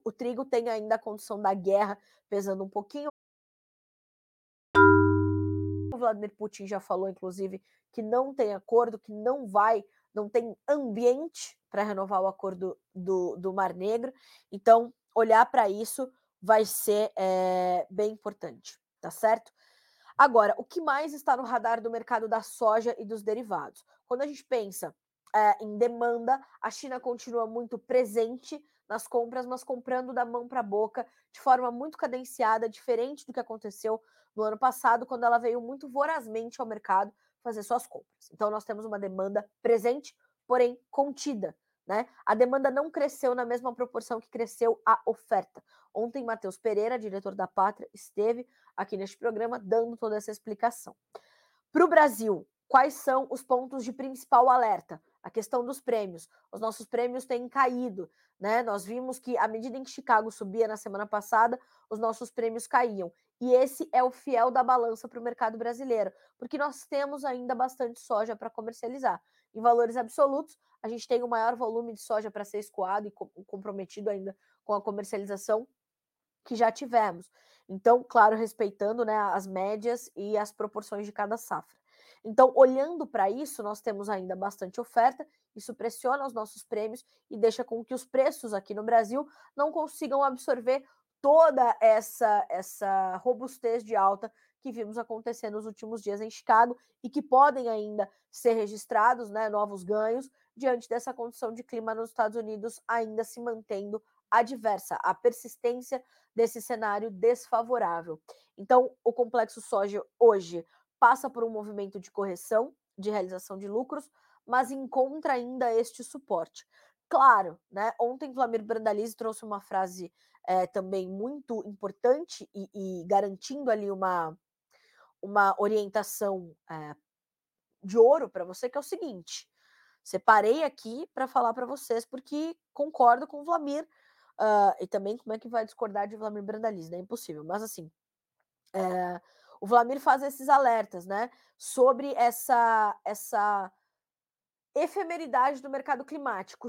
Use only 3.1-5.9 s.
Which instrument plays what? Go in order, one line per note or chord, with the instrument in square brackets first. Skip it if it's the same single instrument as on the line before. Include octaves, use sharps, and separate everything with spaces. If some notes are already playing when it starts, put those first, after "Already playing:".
[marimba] G2 D#4 G4 B5 F6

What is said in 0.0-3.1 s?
O trigo tem ainda a condição da guerra pesando um pouquinho.